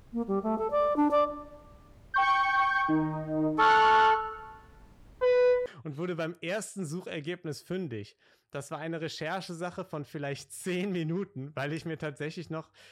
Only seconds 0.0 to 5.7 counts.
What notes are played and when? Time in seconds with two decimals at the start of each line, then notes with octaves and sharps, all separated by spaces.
0.13 A#3
0.28 G3
0.43 A3
0.58 A4
0.71 D5
0.96 D4
1.11 D5
2.14 G5 C#6 G6
2.88 D#3 D#4
3.58 A4 C#6 F6 F#6
5.22 B4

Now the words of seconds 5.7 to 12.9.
und wurde beim ersten Suchergebnis fündig. Das war eine Recherchesache von vielleicht zehn Minuten, weil ich mir tatsächlich noch